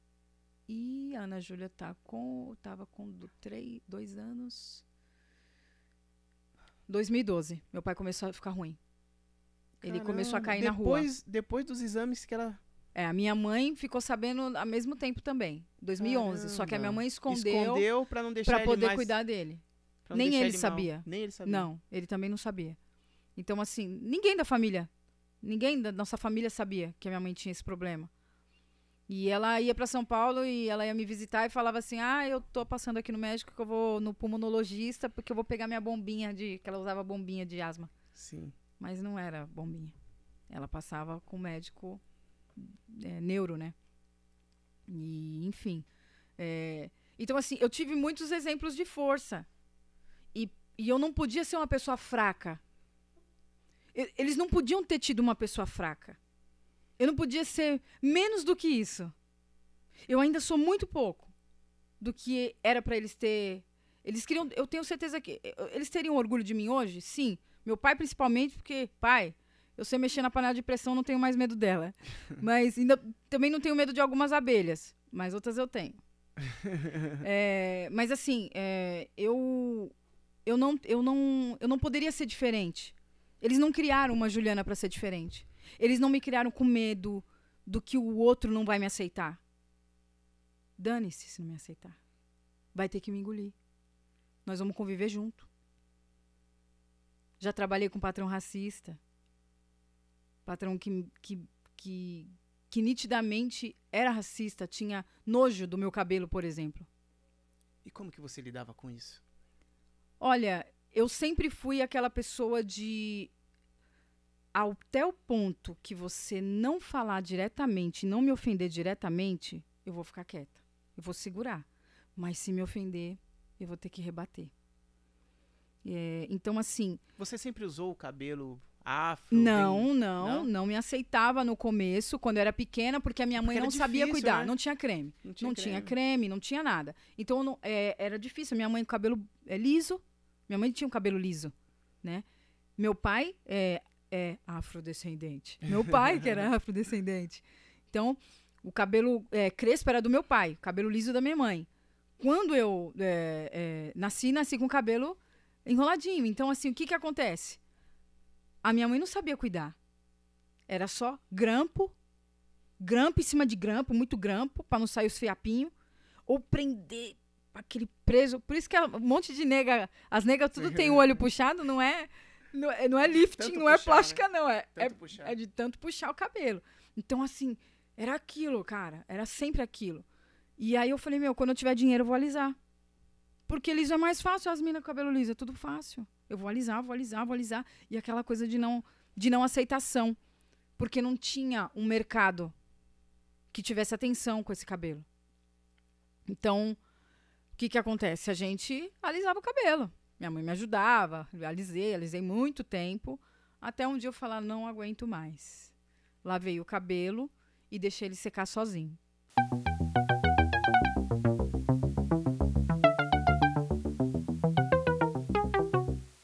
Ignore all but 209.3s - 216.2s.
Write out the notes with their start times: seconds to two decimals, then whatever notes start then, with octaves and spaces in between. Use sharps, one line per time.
209.37 B2 G5
209.52 B2
209.66 E2 G5
209.80 E2
209.96 B2 F#5
210.09 B2 G5
210.24 E2 F#5
210.38 E2 G5
210.53 A#2 G#5
210.64 A#2 G5
210.74 F#5
210.81 C2 G5
210.96 C2
211.11 A#2
211.25 A#2
211.39 C2
211.54 C2
211.69 C3
211.83 C#2
211.97 C#2
212.11 E3
212.26 C3
212.41 C#2
212.56 C#2
212.69 E3
212.84 D3 E5
212.99 D3 F5
213.12 D2 F#5
213.27 D2 F5
213.42 D3 G5
213.56 D3
213.71 D2
213.85 D2
214.00 C3
214.14 E2
214.28 E2
214.44 E3
214.57 C3 F#5
214.72 E2 C5
214.87 E2 B4
215.01 E3 A#4
215.15 C3
215.29 C2
215.35 G#4
215.44 C2
215.54 G4
215.59 E3
215.73 C3 F#4
215.88 C2